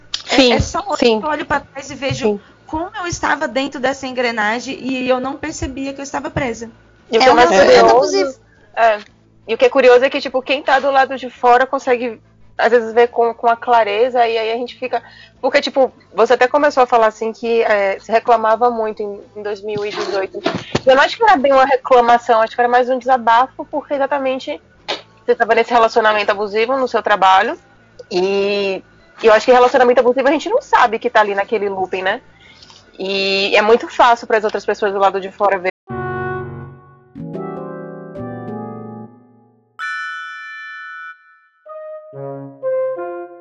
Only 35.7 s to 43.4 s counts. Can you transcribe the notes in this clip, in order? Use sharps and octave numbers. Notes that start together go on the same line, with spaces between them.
F#1 A#2 F#4
E3 A#3 C#4
G3 F#4 G4 E5
C5
A#2 B3 G4 D5
A3 G#4
E6 F#6 A6 D7
D#5
C#3
C5
F4